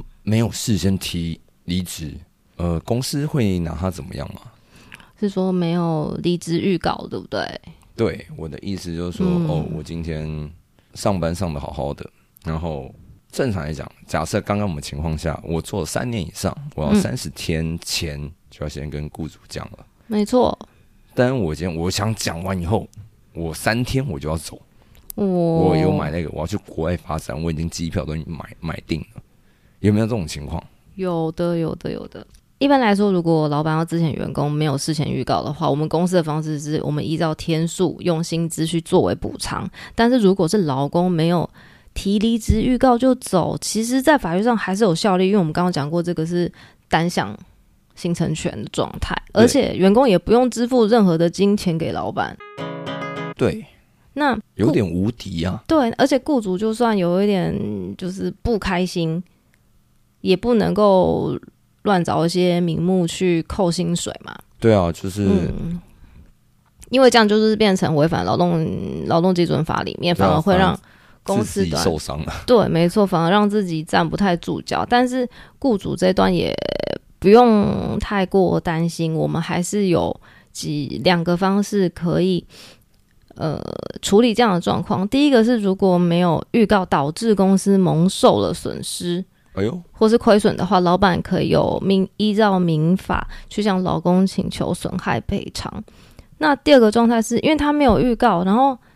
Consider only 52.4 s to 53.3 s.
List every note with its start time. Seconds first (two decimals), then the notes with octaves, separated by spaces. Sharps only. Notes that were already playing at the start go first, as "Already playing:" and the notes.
Already playing: G#4
52.58 C#3 E3 G#3
52.86 C#3 E3 G#3 G4
53.01 G#4
53.16 C#3 E3 G#3 G#4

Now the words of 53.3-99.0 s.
对，那有点无敌啊。对，而且雇主就算有一点就是不开心，也不能够乱找一些名目去扣薪水嘛。对啊，就是嗯，因为这样就是变成违反劳动劳动基准法里面，反而会让公司端受伤了。对，没错，反而让自己站不太住脚。但是雇主这段也不用太过担心，我们还是有几两个方式可以呃处理这样的状况。第一个是如果没有预告导致公司蒙受了损失。哎呦，或是亏损的话，老板可以有民依照民法去向劳工请求损害赔偿。那第二个状态是因为他没有预告，然后